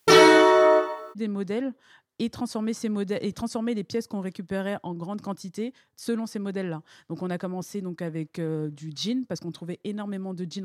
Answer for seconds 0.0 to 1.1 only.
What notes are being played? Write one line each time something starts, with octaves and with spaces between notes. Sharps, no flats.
D#4 F#4 A4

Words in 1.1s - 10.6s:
des modèles et transformer ces modèles et transformer les pièces qu'on récupérait en grande quantité selon ces modèles-là. Donc on a commencé donc avec euh, du jean parce qu'on trouvait énormément de jeans